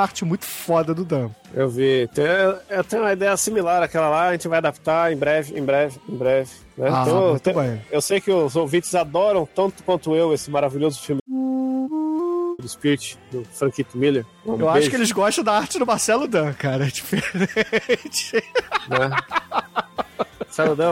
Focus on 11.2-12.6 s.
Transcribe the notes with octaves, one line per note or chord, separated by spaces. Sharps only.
C4
D#4
F4